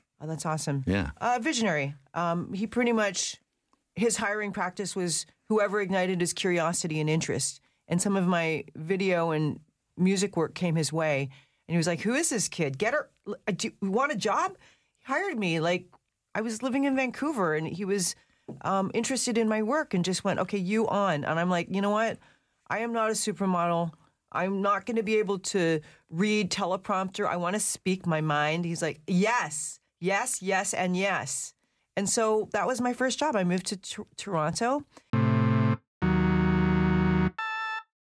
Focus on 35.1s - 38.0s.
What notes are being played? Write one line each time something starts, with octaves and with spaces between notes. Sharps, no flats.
A2 C3
D#2 F#3
A5 E6